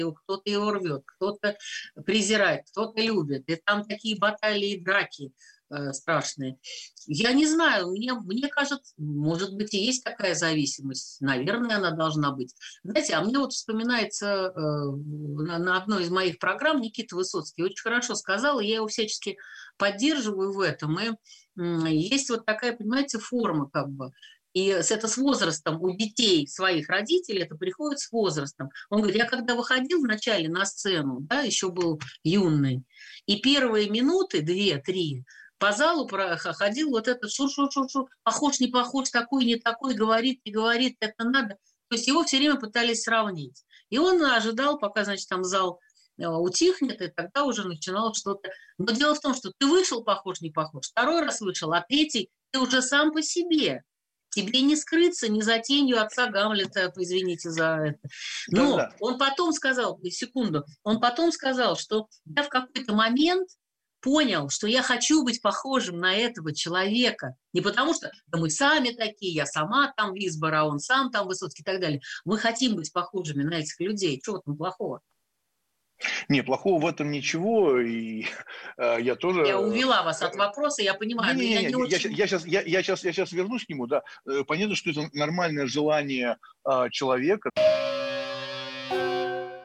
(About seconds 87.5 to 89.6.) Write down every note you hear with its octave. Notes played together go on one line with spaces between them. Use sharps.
C3 C#5 D#5
F#4 C5